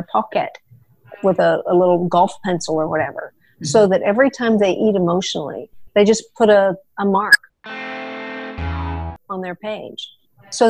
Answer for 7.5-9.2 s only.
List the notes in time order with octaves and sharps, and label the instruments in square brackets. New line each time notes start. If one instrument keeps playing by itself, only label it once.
[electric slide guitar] A3 C4
[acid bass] E2 [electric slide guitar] C#3